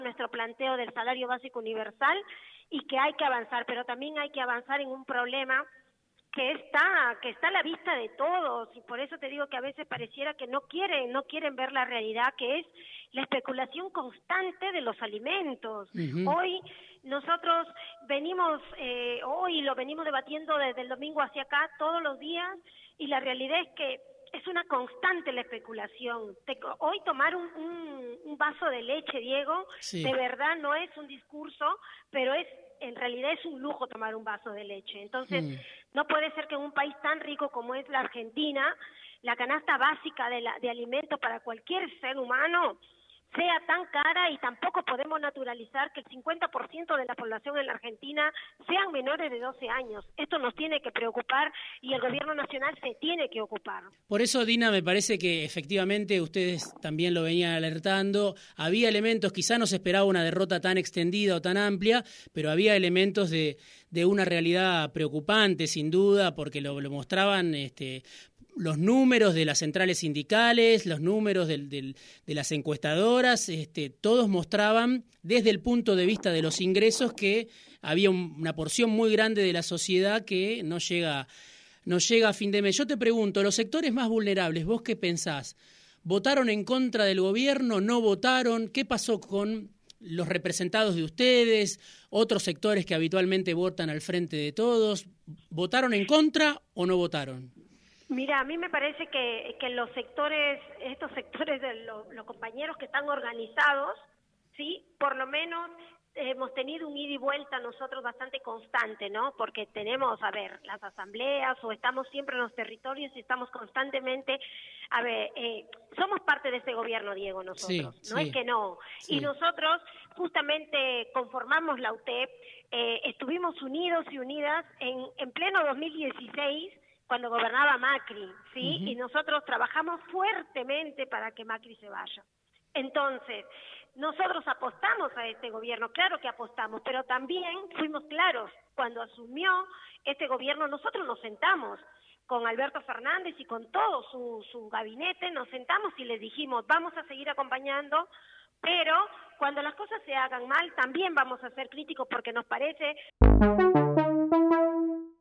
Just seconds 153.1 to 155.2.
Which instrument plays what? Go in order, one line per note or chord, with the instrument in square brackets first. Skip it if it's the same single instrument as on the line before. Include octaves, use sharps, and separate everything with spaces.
[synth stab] G#1
G#3
F#4
D3
D#4
E4
E4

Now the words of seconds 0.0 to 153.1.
nuestro planteo del salario básico universal y que hay que avanzar, pero también hay que avanzar en un problema que está que está a la vista de todos y por eso te digo que a veces pareciera que no quieren no quieren ver la realidad que es la especulación constante de los alimentos. Hoy nosotros venimos eh, hoy lo venimos debatiendo desde el domingo hacia acá todos los días y la realidad es que es una constante la especulación. hoy tomar un, un, vaso de leche, Diego, de verdad no es un discurso, pero es en realidad es un lujo tomar un vaso de leche. Entonces, mm. no puede ser que en un país tan rico como es la Argentina, la canasta básica de, la, de alimentos para cualquier ser humano sea tan cara y tampoco podemos naturalizar que el 50% de la población en la Argentina sean menores de 12 años. Esto nos tiene que preocupar y el gobierno nacional se tiene que ocupar. Por eso, Dina, me parece que efectivamente ustedes también lo venían alertando. Había elementos, quizá no se esperaba una derrota tan extendida o tan amplia, pero había elementos de, de una realidad preocupante, sin duda, porque lo, lo mostraban este, los números de las centrales sindicales, los números de las encuestadoras, este, todos mostraban desde el punto de vista de los ingresos que había una porción muy grande de la sociedad que no llega, no llega a fin de mes. Yo te pregunto, los sectores más vulnerables, ¿vos qué pensás? ¿Votaron en contra del gobierno? ¿No votaron? ¿Qué pasó con los representados de ustedes, otros sectores que habitualmente votan al frente de todos? ¿Votaron en contra o no votaron? Mira, a mí me parece que, que los sectores, estos sectores de los compañeros que están organizados, sí, por lo menos hemos tenido un ida y vuelta nosotros bastante constante, ¿no? Porque tenemos, a ver, las asambleas o estamos siempre en los territorios y estamos constantemente, a ver, eh, somos parte de este gobierno, Diego, nosotros, no es que no. Y nosotros justamente conformamos la UTEP, eh, estuvimos unidos y unidas en, en pleno 2016 cuando gobernaba Macri, ¿sí? Y nosotros trabajamos fuertemente para que Macri se vaya. Entonces, nosotros apostamos a este gobierno, claro que apostamos, pero también fuimos claros. Cuando asumió este gobierno, nosotros nos sentamos con Alberto Fernández y con todo su, su gabinete, nos sentamos y les dijimos, vamos a seguir acompañando pero cuando las cosas se hagan mal también vamos a ser críticos porque nos parece